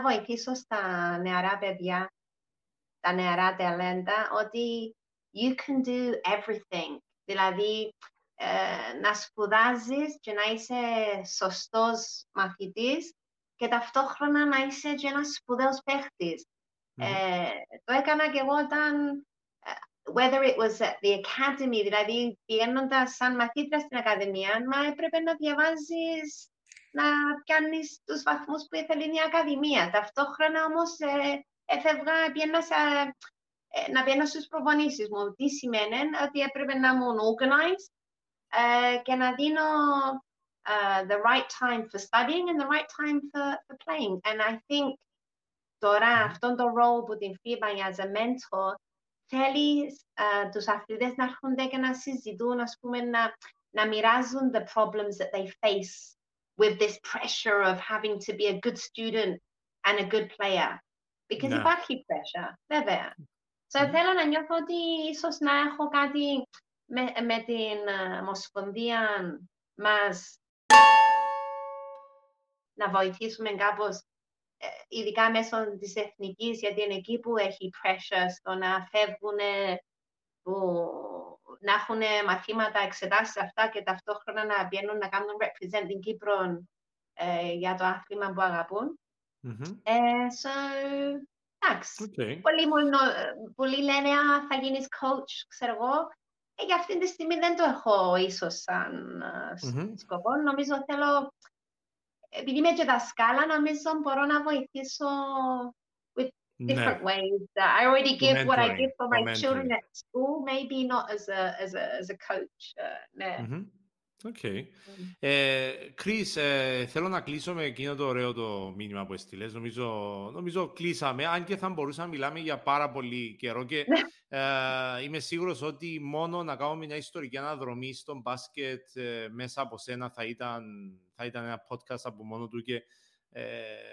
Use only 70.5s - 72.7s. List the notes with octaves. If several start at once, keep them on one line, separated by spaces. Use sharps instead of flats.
C#5 A5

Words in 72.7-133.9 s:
να βοηθήσουμε κάπως, ε, ειδικά μέσω της εθνικής, γιατί είναι εκεί που έχει pressure στο να φεύγουν, που, να έχουν μαθήματα, εξετάσεις αυτά και ταυτόχρονα να βγαίνουν να κάνουν represent την Κύπρο ε, για το άθλημα που αγαπούν. Mm-hmm. Ε, so, Εντάξει. Okay. Πολλοί, μου, πολλοί λένε Α, θα γίνεις coach, ξέρω εγώ. Ε, για αυτή τη στιγμή δεν το έχω ίσως σαν mm-hmm. σκοπό. Νομίζω θέλω. Επειδή είμαι και δασκάλα, νομίζω μπορώ να βοηθήσω with different ναι. ways. I already give what I give for my children at school, maybe not as a, as a, as a coach. Uh, ναι. Mm-hmm. OK. Okay. Ε, ε, θέλω να κλείσω με εκείνο το ωραίο το μήνυμα που έστειλες. Νομίζω, νομίζω κλείσαμε, αν και θα μπορούσαμε να μιλάμε για πάρα πολύ καιρό και ναι. ε, είμαι σίγουρος ότι μόνο να κάνουμε μια ιστορική αναδρομή στο μπάσκετ ε, μέσα από σένα θα ήταν, θα ήταν ένα podcast από μόνο του και ε,